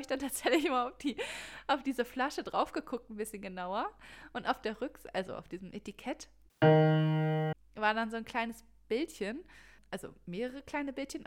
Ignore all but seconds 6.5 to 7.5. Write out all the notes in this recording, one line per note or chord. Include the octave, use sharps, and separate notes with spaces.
D#3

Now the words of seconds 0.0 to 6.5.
ich dann tatsächlich mal auf, die, auf diese Flasche drauf geguckt, ein bisschen genauer. Und auf der Rückseite, also auf diesem Etikett,